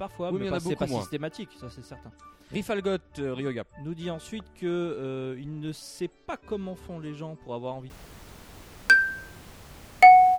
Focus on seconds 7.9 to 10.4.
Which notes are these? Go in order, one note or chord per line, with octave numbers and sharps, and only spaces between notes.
G6
F#5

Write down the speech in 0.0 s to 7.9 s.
parfois, Oui, mais mais c'est pas moins. systématique, ça c'est certain. Rifalgot Ryoga. Nous dit ensuite que il ne sait pas comment font les gens pour avoir envie